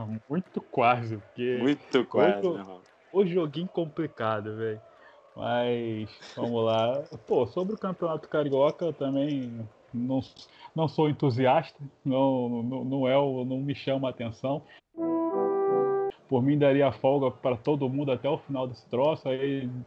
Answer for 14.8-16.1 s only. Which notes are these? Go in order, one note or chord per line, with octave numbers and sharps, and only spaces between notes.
A2 E3 B3 E4
B2 G3 B3 G4
C#3 E3 G3 B3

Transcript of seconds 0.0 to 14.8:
muito quase, porque. Muito quase, o, o joguinho complicado, velho. Mas, vamos lá. Pô, sobre o Campeonato Carioca, também não, não sou entusiasta, não, não, não, é, não me chama a atenção.